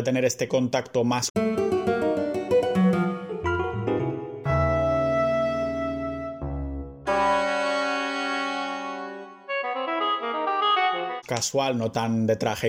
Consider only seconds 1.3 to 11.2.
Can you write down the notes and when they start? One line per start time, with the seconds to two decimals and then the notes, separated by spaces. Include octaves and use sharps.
1.36 A3
1.58 G4
1.72 F#4
1.87 A#3
2.02 D#4
2.17 D4
2.34 F#4
2.51 B4
2.63 F#5
2.75 F#3
2.93 F3
3.30 F#4 G#4 A4
3.43 F2 F4 B5 F6
3.60 F#4 A#4
3.73 A2 G3
3.87 C4 D#4 F4 G4 G#4 B4
3.99 C3 E4 F#4 G#4
4.45 D#2 C#3 E5
6.42 C#2
7.07 G3 C#4 F#4
9.49 C#5
9.63 B3
9.75 C4
9.87 E4
10.00 G#4
10.22 A#3
10.34 D#4
10.47 G4
10.62 G#4
10.76 F#4
10.94 F3
11.09 B3